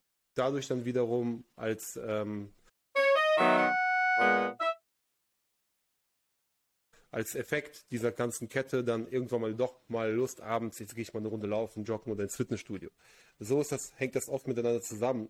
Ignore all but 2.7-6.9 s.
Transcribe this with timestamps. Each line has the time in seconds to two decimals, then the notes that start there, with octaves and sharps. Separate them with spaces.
2.96 C#5
3.16 D#5
3.37 D#3 F#3 B3 D#4 E5
3.57 F#5
4.19 A#2 G#3 B3
4.60 E5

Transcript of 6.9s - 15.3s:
als Effekt dieser ganzen Kette dann irgendwann mal doch mal Lust abends, jetzt gehe ich mal eine Runde laufen, joggen oder ins Fitnessstudio. So ist das, hängt das oft miteinander zusammen.